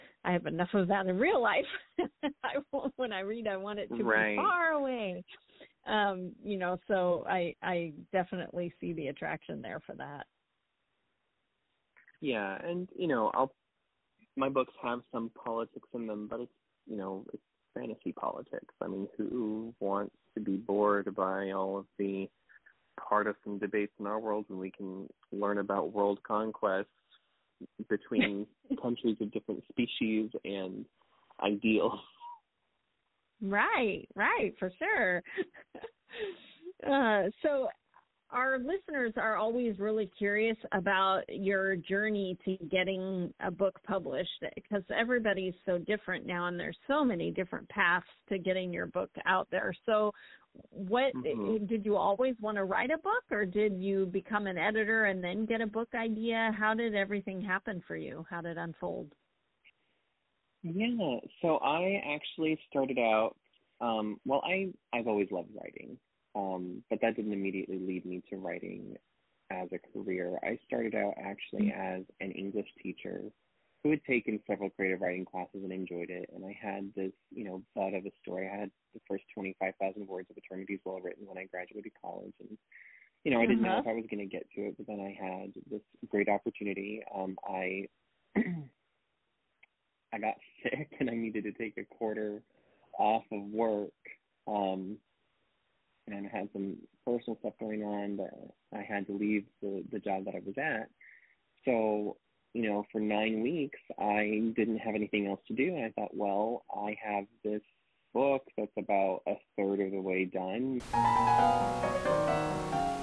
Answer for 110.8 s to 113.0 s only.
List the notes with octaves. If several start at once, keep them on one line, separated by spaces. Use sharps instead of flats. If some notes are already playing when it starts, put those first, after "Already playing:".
A#2 G#5 A#5
A5 B5
A#2 G5 A5
F#5 G#5
B3 F5 G5
F#3
F#3 C#5 D#5
C#5
D#3 C5 D5
D#3 E5 F#5
F#3
C#3 F5 G5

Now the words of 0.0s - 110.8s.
I have enough of that in real life. I when I read, I want it to Right. be far away. Um, you know, so I I definitely see the attraction there for that. Yeah, and you know, I'll my books have some politics in them, but it's you know, it's fantasy politics. I mean, who wants to be bored by all of the partisan debates in our world when we can learn about world conquest between countries of different species and ideals? Right, right, for sure. uh, so our listeners are always really curious about your journey to getting a book published because everybody's so different now and there's so many different paths to getting your book out there. So what Mhm. did you always want to write a book or did you become an editor and then get a book idea? How did everything happen for you? How did it unfold? Yeah, so I actually started out. Um, well, I I've always loved writing, um, but that didn't immediately lead me to writing as a career. I started out actually as an English teacher who had taken several creative writing classes and enjoyed it. And I had this, you know, thought of a story. I had the first 25,000 words of Eternity's Well written when I graduated college. And, you know, I didn't know Uh-huh. if I was going to get to it, but then I had this great opportunity. Um, I I got sick and I needed to take a quarter off of work. Um, and had some personal stuff going on that I had to leave the, the job that I was at. So, you know, for nine weeks, I didn't have anything else to do. And I thought, well, I have this book that's about a third of the way done.